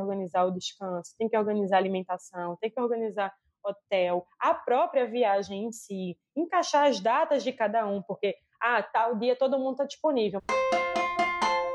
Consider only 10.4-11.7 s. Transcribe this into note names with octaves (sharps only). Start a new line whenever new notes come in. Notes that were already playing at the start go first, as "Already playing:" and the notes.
C5
F4
F4
F4
C5 A5 C6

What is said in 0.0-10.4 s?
organizar o descanso, tem que organizar a alimentação, tem que organizar hotel, a própria viagem em si, encaixar as datas de cada um, porque ah, tal dia todo mundo está disponível,